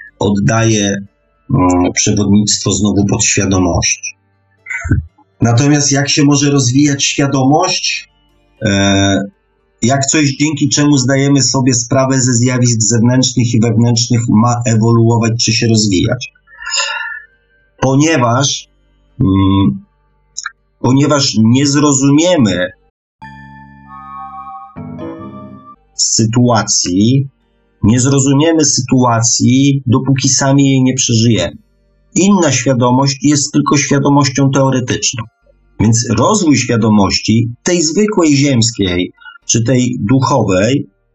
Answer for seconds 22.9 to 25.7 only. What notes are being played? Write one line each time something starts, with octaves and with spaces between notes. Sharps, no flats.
C#2 A5 A6
G5 C#6 D#6
F2 G#2 D#3 B3
C#4 E4 B4 D#5 C6
G2 C3 G#3 D6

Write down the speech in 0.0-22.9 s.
oddaje przewodnictwo znowu podświadomości. Natomiast jak się może rozwijać świadomość? E, jak coś, dzięki czemu zdajemy sobie sprawę ze zjawisk zewnętrznych i wewnętrznych, ma ewoluować czy się rozwijać. Ponieważ, mm, ponieważ nie zrozumiemy